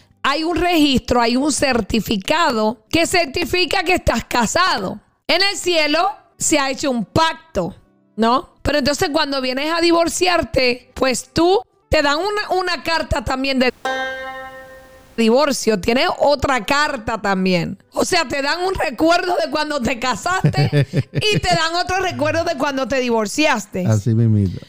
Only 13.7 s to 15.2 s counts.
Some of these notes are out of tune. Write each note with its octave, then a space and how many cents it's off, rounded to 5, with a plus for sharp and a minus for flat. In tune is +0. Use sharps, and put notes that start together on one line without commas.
C4 +5